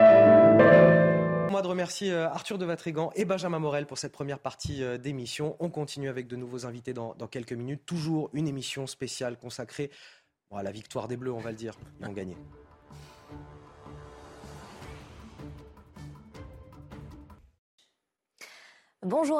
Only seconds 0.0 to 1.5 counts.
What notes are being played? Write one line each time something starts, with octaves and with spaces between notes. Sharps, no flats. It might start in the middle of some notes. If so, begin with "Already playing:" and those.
Already playing: A2 D5 E5
G3
A2
E3
E2 C5 D5
F#3